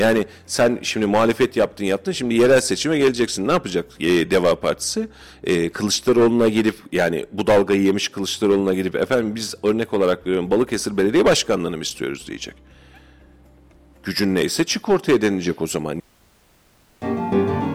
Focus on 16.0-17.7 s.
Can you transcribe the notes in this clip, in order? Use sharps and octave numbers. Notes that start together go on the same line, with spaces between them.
B2 A#3 C#4 G4
F3
B3 C#4 D4 F4 G4
F2 A#2 D3 F3
D#3 C#4 G#4 C#5